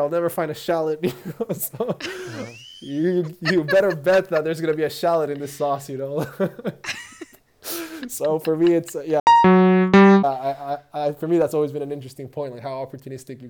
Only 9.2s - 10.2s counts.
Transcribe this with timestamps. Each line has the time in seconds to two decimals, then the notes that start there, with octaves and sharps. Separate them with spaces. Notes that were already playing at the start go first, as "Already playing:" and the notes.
9.27 A#5
9.44 F#3
9.94 G3